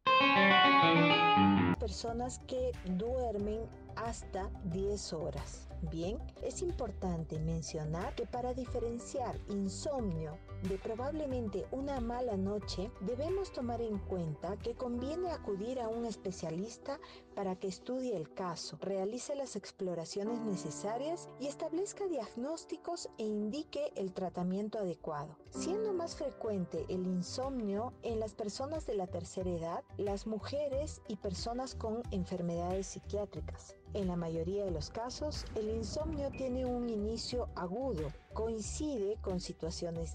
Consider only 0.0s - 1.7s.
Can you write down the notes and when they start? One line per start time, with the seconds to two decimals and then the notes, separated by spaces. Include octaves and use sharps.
0.07 C5
0.21 C#4
0.36 G3
0.50 F#4
0.64 C#4
0.82 E3
0.96 D4
1.10 G#4
1.37 G2
1.57 F2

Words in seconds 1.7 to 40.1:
personas que duermen hasta 10 horas. Bien, es importante mencionar que para diferenciar insomnio de probablemente una mala noche, debemos tomar en cuenta que conviene acudir a un especialista para que estudie el caso, realice las exploraciones necesarias y establezca diagnósticos e indique el tratamiento adecuado. Siendo más frecuente el insomnio en las personas de la tercera edad, las mujeres y personas con enfermedades psiquiátricas. En la mayoría de los casos, el insomnio tiene un inicio agudo Coincide con situaciones